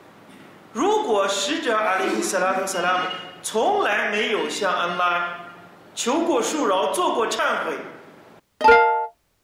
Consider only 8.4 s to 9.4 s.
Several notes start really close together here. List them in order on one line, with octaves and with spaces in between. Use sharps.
D#5 A5 A#4 F5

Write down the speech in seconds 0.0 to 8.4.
如果使者阿里·斯拉特·萨拉姆从来没有向安拉求过恕饶、做过忏悔，